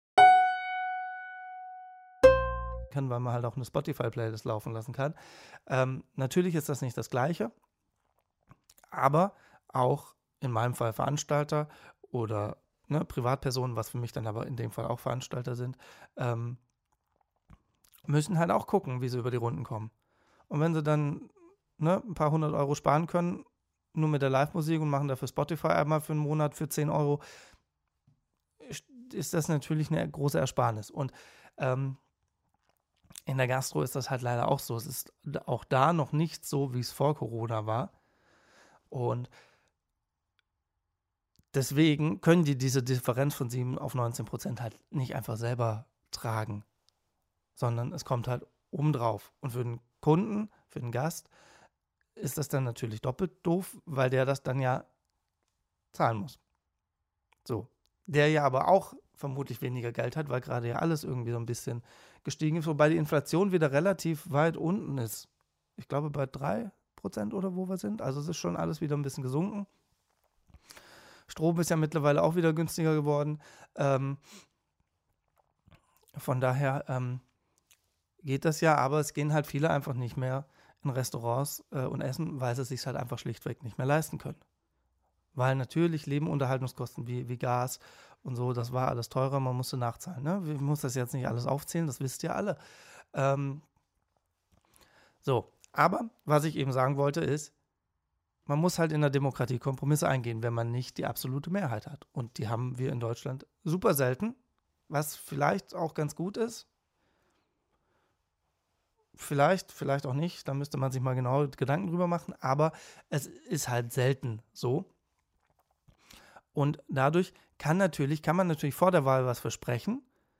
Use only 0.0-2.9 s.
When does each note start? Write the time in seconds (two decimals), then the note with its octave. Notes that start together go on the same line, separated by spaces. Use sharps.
0.18 F#5
2.23 A#1 C5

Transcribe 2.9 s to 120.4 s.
kann, weil man halt auch eine Spotify-Playlist laufen lassen kann. Ähm, natürlich ist das nicht das Gleiche aber auch in meinem Fall Veranstalter oder ne, Privatpersonen, was für mich dann aber in dem Fall auch Veranstalter sind, ähm, müssen halt auch gucken, wie sie über die Runden kommen. Und wenn sie dann ne, ein paar hundert Euro sparen können, nur mit der Live-Musik und machen dafür Spotify einmal für einen Monat für 10 Euro, ist das natürlich eine große Ersparnis. Und ähm, in der Gastro ist das halt leider auch so. Es ist auch da noch nicht so, wie es vor Corona war. Und deswegen können die diese Differenz von 7 auf 19 Prozent halt nicht einfach selber tragen, sondern es kommt halt obendrauf. Und für den Kunden, für den Gast, ist das dann natürlich doppelt doof, weil der das dann ja zahlen muss. So. Der ja aber auch vermutlich weniger Geld hat, weil gerade ja alles irgendwie so ein bisschen gestiegen ist, wobei die Inflation wieder relativ weit unten ist. Ich glaube bei drei, Prozent oder wo wir sind. Also es ist schon alles wieder ein bisschen gesunken. Strom ist ja mittlerweile auch wieder günstiger geworden. Ähm, von daher ähm, geht das ja, aber es gehen halt viele einfach nicht mehr in Restaurants äh, und essen, weil sie es sich halt einfach schlichtweg nicht mehr leisten können. Weil natürlich leben Unterhaltungskosten wie, wie Gas und so, das war alles teurer, man musste nachzahlen. Ne? Ich muss das jetzt nicht alles aufzählen, das wisst ihr alle. Ähm, so, aber was ich eben sagen wollte ist, man muss halt in der Demokratie Kompromisse eingehen, wenn man nicht die absolute Mehrheit hat. Und die haben wir in Deutschland super selten. was vielleicht auch ganz gut ist. Vielleicht, vielleicht auch nicht, da müsste man sich mal genau Gedanken drüber machen, aber es ist halt selten so. Und dadurch kann natürlich, kann man natürlich vor der Wahl was versprechen,